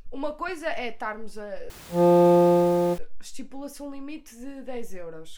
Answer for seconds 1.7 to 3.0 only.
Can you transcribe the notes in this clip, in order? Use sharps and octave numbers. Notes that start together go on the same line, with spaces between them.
F3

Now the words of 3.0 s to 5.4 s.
estipula-se um limite de 10 euros.